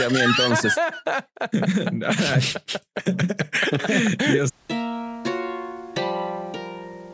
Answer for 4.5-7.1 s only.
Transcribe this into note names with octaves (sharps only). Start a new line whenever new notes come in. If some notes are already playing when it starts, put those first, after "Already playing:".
A#3 A#4 E5
F4 F#4 C#5
F3 G3 G4 B5
A#4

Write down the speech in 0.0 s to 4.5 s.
a mí, entonces. Dios